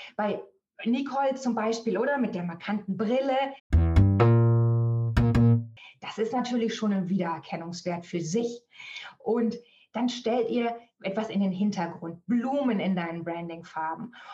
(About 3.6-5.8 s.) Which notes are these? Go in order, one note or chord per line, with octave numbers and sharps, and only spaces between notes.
E2
G2
A#2
A#2
A#2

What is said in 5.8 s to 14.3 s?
das ist natürlich schon ein Wiedererkennungswert für sich. Und dann stellt ihr etwas in den Hintergrund, Blumen in deinen Brandingfarben